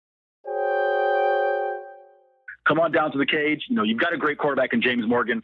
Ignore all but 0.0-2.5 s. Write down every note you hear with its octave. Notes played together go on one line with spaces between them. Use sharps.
F#4 G#4 C5 C#5 G5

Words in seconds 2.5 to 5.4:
come on down to the cage. You know you've got a great quarterback in James Morgan.